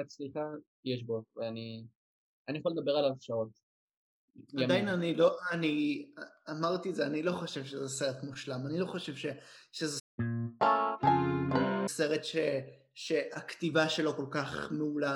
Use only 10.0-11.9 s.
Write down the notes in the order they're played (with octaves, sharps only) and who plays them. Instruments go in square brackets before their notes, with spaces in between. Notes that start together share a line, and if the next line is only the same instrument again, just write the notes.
[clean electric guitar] A#2
[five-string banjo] A3 A#3 C#4 [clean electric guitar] F4 A4
[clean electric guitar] F2 C#3 [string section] F4 [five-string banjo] G#4 A4 G#5
[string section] C3 G3 [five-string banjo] F4 B4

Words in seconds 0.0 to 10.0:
צריכה יש בו, ואני יכול לדבר עליו שעות. עדיין אני לא, אני אמרתי את זה, אני לא חושב שזה סרט מושלם, אני לא חושב ש, שזה